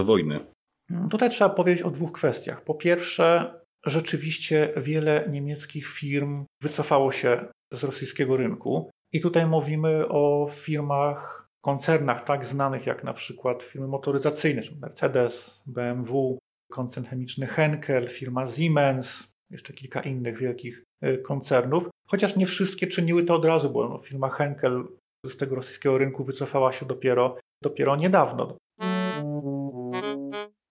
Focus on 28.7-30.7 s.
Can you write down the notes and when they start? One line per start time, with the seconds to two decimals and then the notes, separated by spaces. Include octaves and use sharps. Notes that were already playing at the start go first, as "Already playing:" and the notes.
28.81 F#3 A3
29.12 D3
29.41 C#3
29.71 B2
29.93 F#3
30.01 C#3 G#3
30.32 G#3